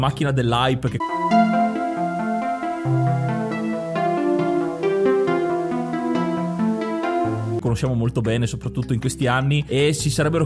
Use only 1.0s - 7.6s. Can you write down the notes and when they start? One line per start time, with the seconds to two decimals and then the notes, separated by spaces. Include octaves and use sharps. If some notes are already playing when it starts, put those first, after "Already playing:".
Already playing: E4 B5
1.09 F3
1.31 A3 F5
1.53 C4
1.75 E4
1.97 F3
2.19 A3
2.42 C4
2.63 E4
2.85 C3
3.07 E3
3.28 A3
3.51 E3 E5
3.73 E3
3.95 G3 F4
4.17 D4
4.39 E3 F4
4.61 E3
4.83 G3 G4
5.05 C4
5.27 E3 F4
5.50 E3
5.71 B3
5.93 E4
6.15 F3 E4
6.37 F3
6.59 A3
6.81 E4
7.03 C4 F4
7.25 A2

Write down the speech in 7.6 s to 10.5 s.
conosciamo molto bene, soprattutto in questi anni, e si sarebbero